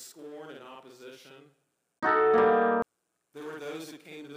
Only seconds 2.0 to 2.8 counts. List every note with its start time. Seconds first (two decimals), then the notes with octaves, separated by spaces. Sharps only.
2.02 D#4 F#4 A4
2.34 G3 A#3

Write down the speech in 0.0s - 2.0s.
scorn and opposition.